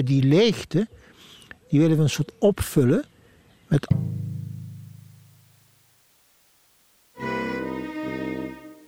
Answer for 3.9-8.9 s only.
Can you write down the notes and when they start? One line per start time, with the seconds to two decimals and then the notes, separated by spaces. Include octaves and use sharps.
3.91 G#2 C3 D#3 F#3
7.19 C2 C3 A#3 B4
7.59 D#4
8.04 C2